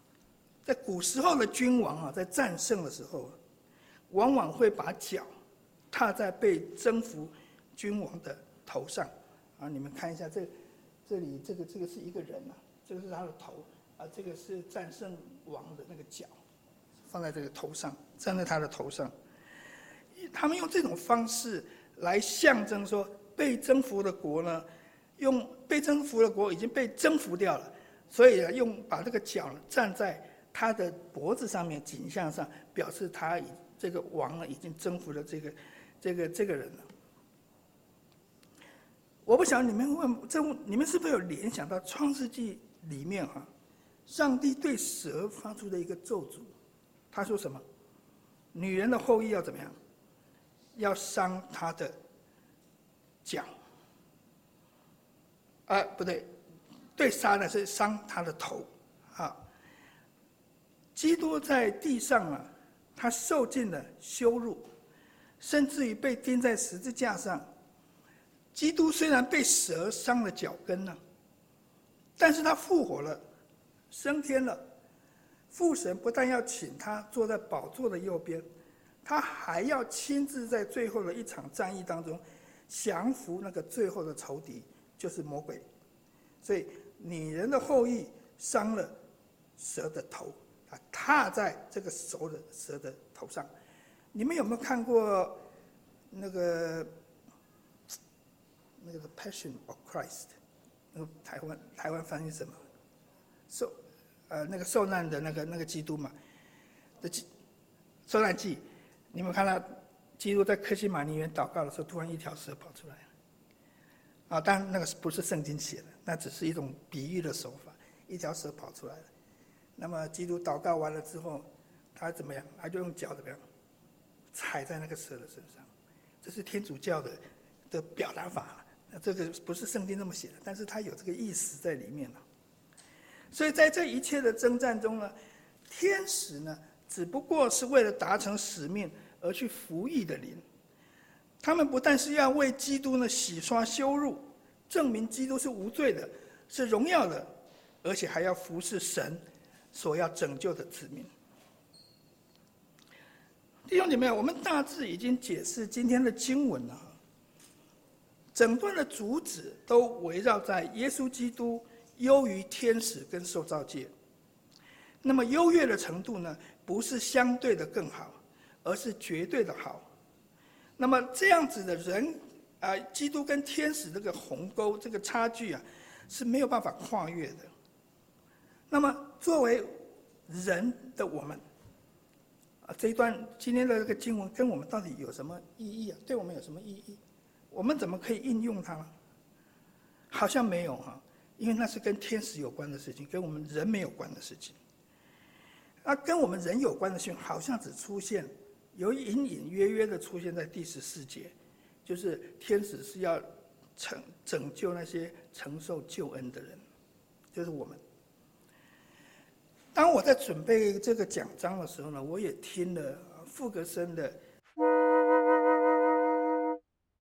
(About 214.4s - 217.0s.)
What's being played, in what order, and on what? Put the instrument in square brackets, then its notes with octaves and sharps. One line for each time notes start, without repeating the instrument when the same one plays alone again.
[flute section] D#4 B4 F5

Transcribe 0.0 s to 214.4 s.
在古时候的君王啊，在战胜的时候，往往会把脚踏在被征服君王的头上啊。你们看一下这，这里这个这个是一个人呐，这个是他的头啊，这个是战胜王的那个脚，放在这个头上，站在他的头上。他们用这种方式来象征说，被征服的国呢，用被征服的国已经被征服掉了，所以用把这个脚站在。他的脖子上面、颈项上，表示他已这个王呢已经征服了这个、这个、这个人了。我不晓得你们问这，你们是不是有联想到《创世纪》里面哈，上帝对蛇发出的一个咒诅，他说什么？女人的后裔要怎么样？要伤他的脚。啊，不对，对杀呢是伤他的头，啊。基督在地上啊，他受尽了羞辱，甚至于被钉在十字架上。基督虽然被蛇伤了脚跟呢，但是他复活了，升天了。父神不但要请他坐在宝座的右边，他还要亲自在最后的一场战役当中降服那个最后的仇敌，就是魔鬼。所以，女人的后裔伤了蛇的头。啊踏在这个蛇的蛇的头上，你们有没有看过那个 那个《Passion of Christ》？那个台湾台湾翻译什么？受呃那个受难的那个那个基督嘛？的基受难记，你们看到基督在客西马尼园祷告的时候，突然一条蛇跑出来了。啊，当然那个不是圣经写的，那只是一种比喻的手法，一条蛇跑出来了。那么基督祷告完了之后，他怎么样？他就用脚怎么样踩在那个蛇的身上，这是天主教的的表达法。那这个不是圣经那么写的，但是他有这个意思在里面了。所以在这一切的征战中呢，天使呢只不过是为了达成使命而去服役的灵。他们不但是要为基督呢洗刷羞辱，证明基督是无罪的，是荣耀的，而且还要服侍神。所要拯救的子民，弟兄姐妹，我们大致已经解释今天的经文了。整段的主旨都围绕在耶稣基督优于天使跟受造界。那么优越的程度呢，不是相对的更好，而是绝对的好。那么这样子的人啊，基督跟天使这个鸿沟、这个差距啊，是没有办法跨越的。那么，作为人的我们。啊，这一段今天的这个经文跟我们到底有什么意义啊？对我们有什么意义？我们怎么可以应用它呢？好像没有哈，因为那是跟天使有关的事情，跟我们人没有关的事情。那跟我们人有关的事情，好像只出现，有隐隐约约的出现在第十四节，就是天使是要拯拯救那些承受救恩的人，就是我们。当我在准备这个讲章的时候呢，我也听了傅格森的